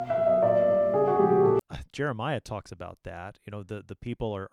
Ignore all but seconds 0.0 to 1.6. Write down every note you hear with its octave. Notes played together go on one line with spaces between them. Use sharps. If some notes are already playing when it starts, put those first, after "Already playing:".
Already playing: B2 F5
E5
F#3
D#5
A#2 D5
G3
C#3 G#4
F#4
F3 G#3 G4
A#2 A4